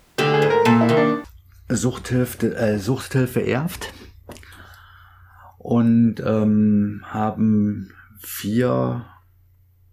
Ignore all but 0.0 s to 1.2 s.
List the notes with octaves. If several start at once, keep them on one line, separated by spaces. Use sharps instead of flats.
D2 D3 G4
G#4
G#2
A#4
A#2 A4
E4
D#2 D#3
D4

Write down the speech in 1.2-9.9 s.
Suchthilfe, äh, Suchthilfe erft. Und ähm, haben vier,